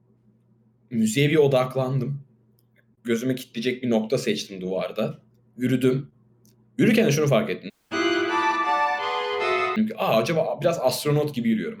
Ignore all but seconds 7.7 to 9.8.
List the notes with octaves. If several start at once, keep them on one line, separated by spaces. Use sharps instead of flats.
E4 F4 G4 D#6 F#6
A5 B5 D6
D5 F#5 A5
G#4 B4 C6
F#4 A4 E5 F5 D#6 E6